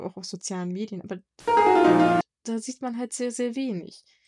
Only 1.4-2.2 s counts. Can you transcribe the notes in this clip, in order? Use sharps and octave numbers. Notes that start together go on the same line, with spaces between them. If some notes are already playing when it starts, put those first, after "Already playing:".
A#4
G#4
F#4
F4
A#2 F3 D#4
F4